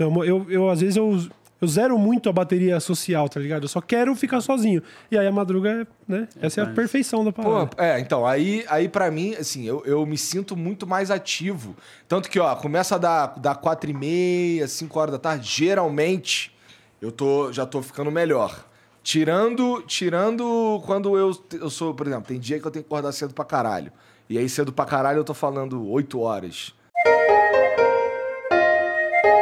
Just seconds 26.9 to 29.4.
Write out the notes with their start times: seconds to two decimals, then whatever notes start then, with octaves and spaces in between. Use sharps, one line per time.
26.96 F5
27.04 A#4 D#5
27.29 G#4
27.53 C5
27.62 F5
27.70 D#5
27.78 A#4 C5
28.43 C5
28.51 F4 D#5
29.11 F5
29.24 G#4 D#5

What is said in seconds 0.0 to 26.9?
Eu, eu, eu, às vezes eu, eu zero muito a bateria social, tá ligado? Eu só quero ficar sozinho. E aí a madruga, é, né? Essa é a perfeição da Pô, parada. é, então, aí, aí para mim, assim, eu, eu me sinto muito mais ativo. Tanto que, ó, começa a dar, dar 4 e meia, 5 horas da tarde, geralmente eu tô, já tô ficando melhor. Tirando, tirando quando eu, eu sou, por exemplo, tem dia que eu tenho que acordar cedo pra caralho. E aí cedo pra caralho eu tô falando 8 horas,